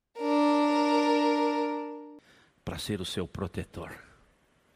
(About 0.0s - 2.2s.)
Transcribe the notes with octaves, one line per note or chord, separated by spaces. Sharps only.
D4 A#4